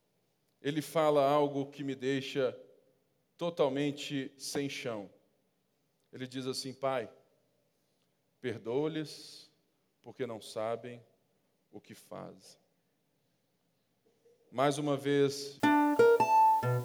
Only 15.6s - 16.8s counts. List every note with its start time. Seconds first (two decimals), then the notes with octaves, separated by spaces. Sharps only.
15.63 D4
15.99 A#4
16.20 A5
16.63 B2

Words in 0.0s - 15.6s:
Ele fala algo que me deixa totalmente sem chão. Ele diz assim: Pai, perdoa-lhes, porque não sabem o que fazem. Mais uma vez,